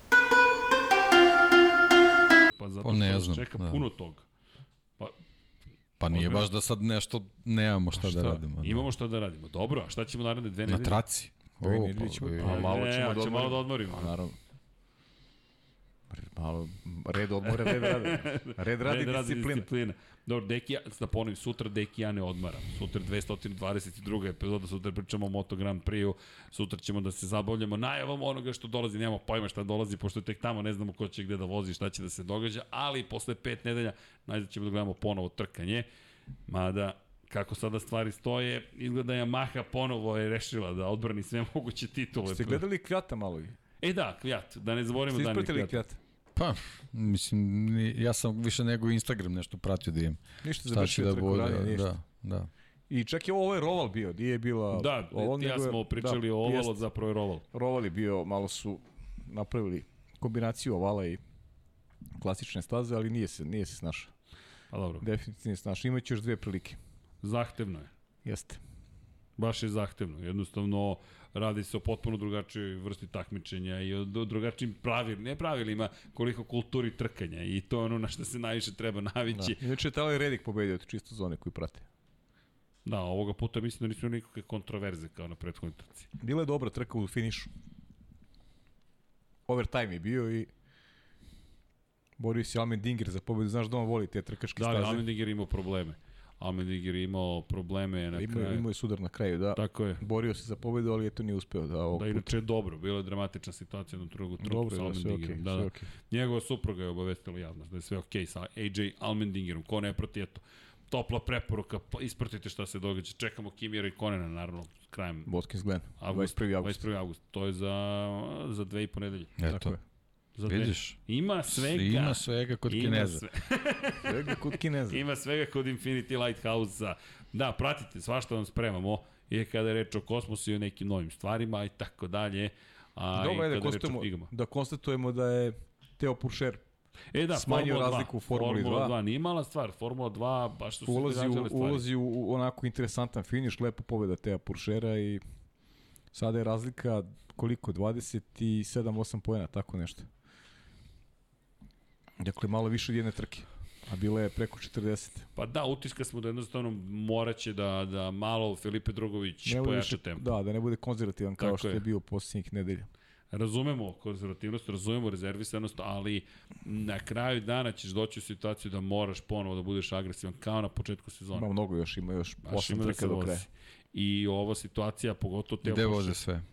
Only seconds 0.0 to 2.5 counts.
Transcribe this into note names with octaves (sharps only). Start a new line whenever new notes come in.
B4
B4
C5
G4
F4
F4
F4
E4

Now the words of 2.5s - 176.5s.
Pa zato Pa ne što znam, čeka da. puno toga. Pa Pa nije baš da sad nešto nemamo šta, da radimo. da. Imamo šta da radimo. Dobro, a šta ćemo naredne dve Na nedelje? traci. Dve O, nedelje ćemo- pa, A, e, malo Ne, ćemo a da ćemo malo da odmorimo. Naravno. Malo, red odmora, red radi. Red radi Red disciplina. disciplina. Dobro, Deki, da ponovim, sutra Deki ja ne odmaram. Sutra 222. epizoda, sutra pričamo o Moto Grand Prix-u, sutra ćemo da se zabavljamo najavom onoga što dolazi, nemamo pojma šta dolazi, pošto je tek tamo ne znamo ko će gde da vozi, šta će da se događa, ali posle pet nedelja najzad ćemo da gledamo ponovo trkanje, mada kako sada stvari stoje, izgleda Yamaha ponovo je rešila da odbrani sve moguće titule. Ste gledali kvijata malo? i? E da, kvijat, da ne zaboravimo Ste da ne ispratili kvijat. Pa, mislim, ja sam više nego Instagram nešto pratio da imam. Ništa Šta će završio da bude, ranije, ništa. da, da. I čak je ovo je Roval bio, nije bila... Da, ovo, ja smo pričali da, o ovalu, jest. zapravo je roval. Roval je bio, malo su napravili kombinaciju ovala i klasične staze, ali nije se, nije se snašao. Pa dobro, Definitivno nije se snašao. Imaće još dve prilike. zahtevno je. Jeste. Baš je zahtevno. Jednostavno, radi se o potpuno drugačijoj vrsti takmičenja i o dru- drugačijim pravilima, ne pravilima, koliko kulturi trkanja i to je ono na što se najviše treba navići. Da. Inače je Tali Redik pobedio, čisto za one koji prate. Da. ovoga puta mislim da nisu nikakve kontroverze kao na prethodnoj trci. Bila je dobra trka u finišu. Overtime je bio i borio se Almen Dinger za pobedu. Znaš da on voli te trkaške Da, ali staze. Almendinger je imao probleme. Almendinger je imao probleme na Imao, kraju. imao je sudar na kraju, da. Tako je. Borio se za pobedu, ali eto nije uspeo da ovog Da, puta. inače je dobro. Bila je dramatična situacija na drugu truku Dobro, sa je, da, Almendingerom. okay, da, sve da. okej. Njegova supruga je obavestila javnost da je sve okej okay sa AJ Almendingerom. Ko ne proti, eto. topla preporuka, pa ispratite šta se događa. Čekamo Kimira i Konena, naravno, krajem Watkins Glen, avgust, 21. avgust. 21. avgust. To je za, za dve i po nedelje. Tako Eto, je. Za dve. vidiš. Ima svega. Ima svega kod Ima Kineza. sve- Svega kod Kineza. Ima svega kod Infinity Lighthouse-a. Da, pratite, svašta vam spremamo. I kada je reč o kosmosu i o nekim novim stvarima i tako dalje. A da, je o konstatujemo, da konstatujemo da je Teo Puršer E da, smanjio Formula 2. razliku u Formuli Formula 2. 2. Nije mala stvar, Formula 2, baš su ulazi u, ulazi u, u onako interesantan finiš, lepo pobeda Teja Puršera i sada je razlika koliko, 27-8 pojena, tako nešto. Dakle, malo više od jedne trke, a bila je preko 40. Pa da, utiska smo da jednostavno moraće da, da malo Filipe Drogović Ne pojača više, tempo. da, da ne bude konzervativan kao Tako što je. je bio posljednjih nedelja. Razumemo konzervativnost, razumemo rezervisanost, ali na kraju dana ćeš doći u situaciju da moraš ponovo da budeš agresivan kao na početku sezone. Ima mnogo još, ima još Baš 8 ima da trka do kraja. I ova situacija, pogotovo te Gde voze sve?